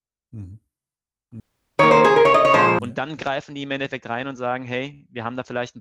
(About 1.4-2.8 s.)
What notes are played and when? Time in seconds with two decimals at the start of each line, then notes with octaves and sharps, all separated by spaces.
1.79 D#3 C#5
1.83 A#3
1.91 C5
2.05 G#4
2.16 A#4
2.25 C#5
2.34 D#5
2.45 C#5
2.53 A#2 F3 G#3 C5